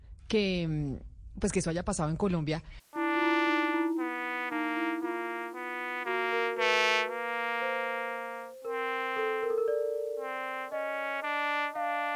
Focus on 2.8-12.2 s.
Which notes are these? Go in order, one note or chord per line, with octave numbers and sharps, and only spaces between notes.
D4 E4
F4
E4
D#4
E4
B3
A#3 D#4
E4
A#3 F4
B3
A#3 F#4
A#4
A3 B4
A#3
C5
C4 A#4
A4
A#4
A4
A#4
D5
C4
C#4 D#5
D4
D4 F5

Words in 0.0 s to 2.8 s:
que mm, pues que eso haya pasado en Colombia.